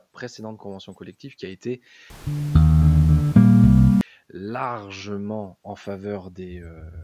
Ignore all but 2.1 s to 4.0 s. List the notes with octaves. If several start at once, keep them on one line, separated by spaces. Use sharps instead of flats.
D3
D#2
D3
D3
A#2 G3 A#3
C2